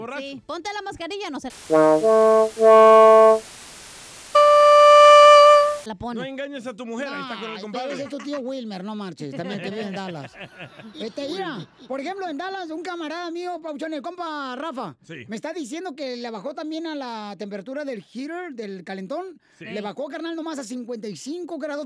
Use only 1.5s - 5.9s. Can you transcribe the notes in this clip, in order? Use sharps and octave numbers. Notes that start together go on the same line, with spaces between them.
D#3
A3
A3
D5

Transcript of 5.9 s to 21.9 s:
la pone. No engañes a tu mujer, ahí está con el pero compadre. ese es tu tío Wilmer, no marches, también que vive en Dallas. Este, mira, por ejemplo, en Dallas, un camarada mío, Pauchón, el compa Rafa, Sí. me está diciendo que le bajó también a la temperatura del heater, del calentón. Sí. Le bajó, carnal, nomás a 55 grados